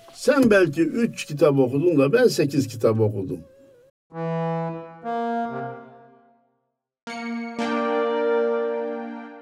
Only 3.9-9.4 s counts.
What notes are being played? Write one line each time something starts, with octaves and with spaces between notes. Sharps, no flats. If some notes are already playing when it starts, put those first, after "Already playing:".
E3
A#3
C3
A#3 C#7
A#3 D4 A#4 D5 G5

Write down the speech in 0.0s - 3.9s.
sen belki üç kitap okudun da ben sekiz kitap okudum.